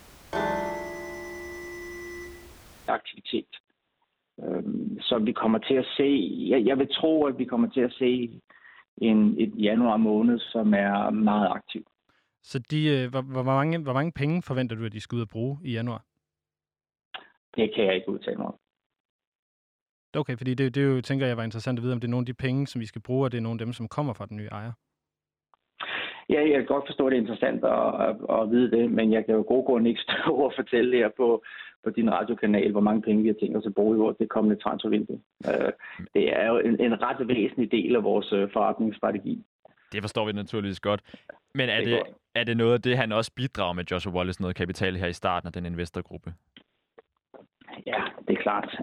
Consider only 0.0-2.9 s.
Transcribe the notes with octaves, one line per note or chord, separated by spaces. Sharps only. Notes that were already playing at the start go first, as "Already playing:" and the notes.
C#2 E3 F#3 G#3 A3 D4 F4 B6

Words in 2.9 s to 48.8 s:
aktivitet. Øh, så vi kommer til at se, jeg, jeg vil tro, at vi kommer til at se en, et januar måned, som er meget aktiv. Så de, øh, hvor, hvor, mange, hvor mange penge forventer du, at de skal ud og bruge i januar? Det kan jeg ikke udtale mig om. Okay, fordi det, det jo, tænker jeg var interessant at vide, om det er nogle af de penge, som vi skal bruge, og det er nogle af dem, som kommer fra den nye ejer. Ja, jeg kan godt forstå, at det er interessant at, at, at vide det, men jeg kan jo god grund ikke stå og fortælle her på, på din radiokanal, hvor mange penge vi har tænkt os at bruge i vores det kommende transfervindue. Uh, det er jo en, en ret væsentlig del af vores uh, forretningsstrategi. Det forstår vi naturligvis godt. Men er Det det, er det noget af det, han også bidrager med Joshua Wallace noget kapital her i starten af den investorgruppe? Ja, det er klart.